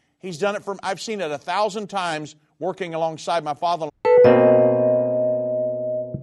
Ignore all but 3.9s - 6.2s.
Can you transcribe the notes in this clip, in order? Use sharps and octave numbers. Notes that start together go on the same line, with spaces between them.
A4 B4
B2 A#3 C4 D#5